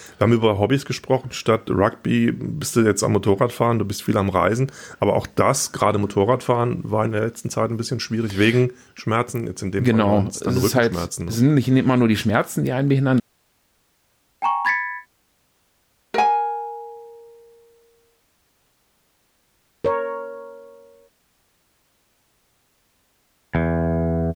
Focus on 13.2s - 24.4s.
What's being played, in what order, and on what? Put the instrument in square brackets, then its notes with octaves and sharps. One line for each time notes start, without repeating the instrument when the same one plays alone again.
[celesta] G5 G#5 A#5 C#6
B5 G#6 A6 B6 C#7
[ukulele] A#4 G#5
[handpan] A#4 C#5
[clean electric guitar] E2